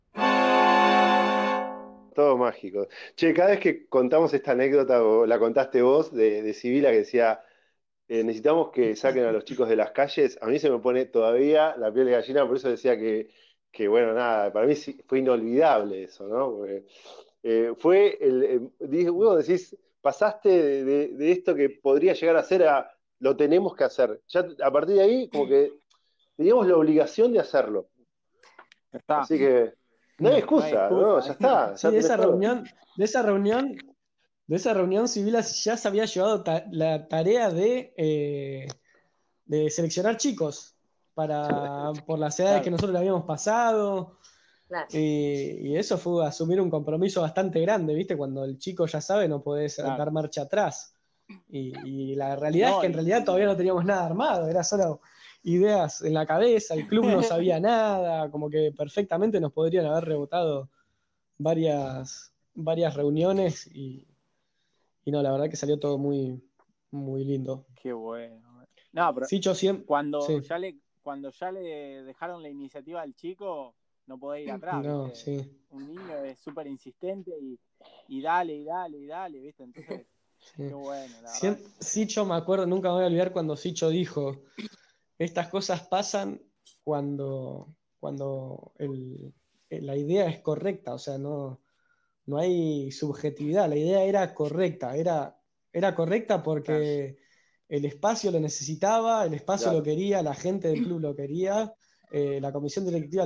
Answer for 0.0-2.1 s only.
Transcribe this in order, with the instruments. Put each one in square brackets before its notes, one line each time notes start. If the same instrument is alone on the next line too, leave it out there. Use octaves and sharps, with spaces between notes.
[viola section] G#3 C4 F4 C#5 F#5 A5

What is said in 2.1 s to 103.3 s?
todo mágico. Che, cada vez que contamos esta anécdota, o la contaste vos, de, de Sibila, que decía, eh, necesitamos que saquen a los chicos de las calles. A mí se me pone todavía la piel de gallina, por eso decía que, bueno, nada, para mí fue inolvidable eso, ¿no? Eh, fue el, eh, decís, pasaste de, esto que podría llegar a ser a lo tenemos que hacer. Ya a partir de ahí, como que teníamos la obligación de hacerlo. Así que no hay excusa, no, ya está. Sí, esa reunión, de esa reunión de esa reunión civil ya se había llevado la tarea de, eh, de seleccionar chicos para, por las edades que nosotros le habíamos pasado. Y, eso fue asumir un compromiso bastante grande, ¿viste? Cuando el chico ya sabe, no podés dar marcha atrás. Y, la realidad es que en realidad todavía no teníamos nada armado, era solo ideas en la cabeza, el club no sabía nada, como que perfectamente nos podrían haber rebotado varias, varias reuniones y, y no, la verdad que salió todo muy, muy lindo. Qué bueno. No, pero siempre, cuando, ya le, cuando ya le dejaron la iniciativa al chico, no podés ir atrás. No, sí. Un niño es súper insistente y, y, dale, y dale, y dale, ¿viste? Entonces, qué bueno. La Sicho, me acuerdo, nunca me voy a olvidar cuando Sicho dijo, estas cosas pasan cuando, cuando la idea es correcta, o sea, no, no hay subjetividad, la idea era correcta, era, era correcta porque el espacio lo necesitaba, el espacio lo quería, la gente del club lo quería, eh, la comisión directiva